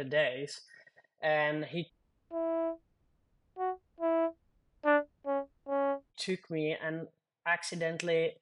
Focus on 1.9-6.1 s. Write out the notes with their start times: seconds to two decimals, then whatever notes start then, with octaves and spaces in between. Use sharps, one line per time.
2.33 E4
3.58 F#4
4.01 E4
4.85 D4
5.27 C#4
5.68 C#4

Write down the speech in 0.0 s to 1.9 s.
the days. And he